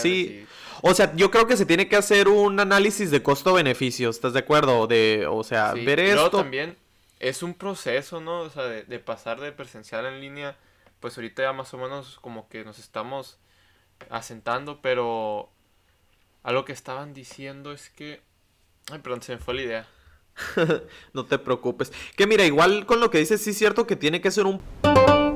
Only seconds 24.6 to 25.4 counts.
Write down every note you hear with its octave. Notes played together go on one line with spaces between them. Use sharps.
D4
C4
D4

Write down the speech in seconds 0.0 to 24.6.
Sí, O sea, yo creo que se tiene que hacer un análisis de costo-beneficio, ¿estás de acuerdo? De, o sea, ver esto. también es un proceso, ¿no? O sea, de, de, pasar de presencial en línea, pues ahorita ya más o menos como que nos estamos asentando, pero algo que estaban diciendo es que... Ay, perdón, se me fue la idea. no te preocupes. Que mira, igual con lo que dices, sí es cierto que tiene que ser un